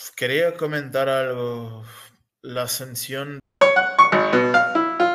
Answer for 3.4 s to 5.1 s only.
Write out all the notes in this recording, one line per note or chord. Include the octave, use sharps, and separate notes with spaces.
C#5
F#5
C#6
G#1
B2
F5
E4
F4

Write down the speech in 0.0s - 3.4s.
quería comentar algo. La sanción